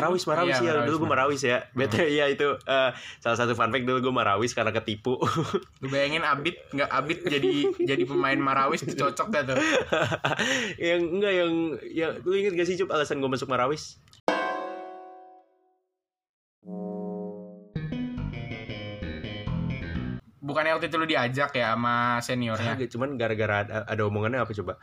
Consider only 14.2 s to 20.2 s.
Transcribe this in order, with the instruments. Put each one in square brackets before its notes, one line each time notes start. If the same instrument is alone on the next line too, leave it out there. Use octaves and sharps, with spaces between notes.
[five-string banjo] E4 F#4 C5 C#5
[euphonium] G#2 [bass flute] F#3
[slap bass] D#3
B3
G1
A#2
A2
G#2
D#2
G#2
E1
C3
E2
B1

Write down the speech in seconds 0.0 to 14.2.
Marawis, Marawis Iya, ya. dulu gue Marawis ya. Betul ya itu eh, salah satu fun fact dulu gue Marawis karena ketipu. Lu bayangin Abid nggak Abid jadi jadi pemain Marawis cocok gak tuh? yang enggak yang yang lu inget gak sih Cup alasan gue masuk Marawis?